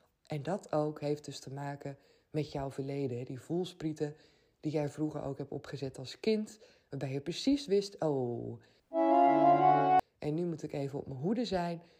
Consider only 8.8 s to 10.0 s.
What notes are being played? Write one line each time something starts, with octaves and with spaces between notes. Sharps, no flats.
C#4 E4 E5
F4 F5
D3 E4 E5
F4 F5
F5
C#4 F#4 F#5